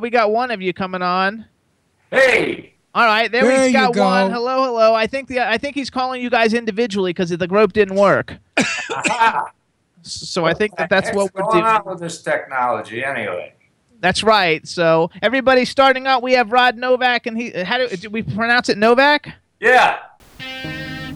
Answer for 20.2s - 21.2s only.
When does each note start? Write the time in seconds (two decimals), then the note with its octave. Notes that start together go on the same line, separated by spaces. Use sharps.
20.41 C4
20.64 F#1 D2 D#3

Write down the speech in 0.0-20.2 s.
We got one of you coming on. hey. All right, there, There we you got go. one. Hello, hello. I think the I think he's calling you guys individually because the group didn't work. so I think that that's what we're What's going doing. on with this technology anyway? That's right. So everybody starting out, we have Rod Novak, and he how do, do we pronounce it Novak? Yeah.